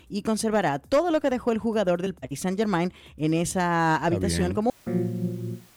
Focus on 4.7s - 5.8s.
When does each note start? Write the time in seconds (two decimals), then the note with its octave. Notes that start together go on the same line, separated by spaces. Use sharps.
4.86 A#2 F3 F#3